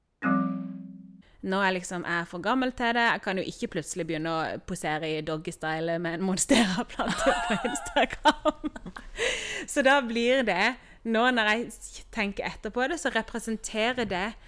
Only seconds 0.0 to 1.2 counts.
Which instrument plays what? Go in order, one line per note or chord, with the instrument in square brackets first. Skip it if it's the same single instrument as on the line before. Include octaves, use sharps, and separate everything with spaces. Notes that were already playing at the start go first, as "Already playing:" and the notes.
[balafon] F3 G3 A3 C4 C#4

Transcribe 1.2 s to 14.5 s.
Nå er jeg liksom er for gammel til det. Jeg kan jo ikke plutselig begynne å posere i doggystyle med en monsteraplante på Instagram. så da blir det Nå når jeg tenker etterpå det, så representerer det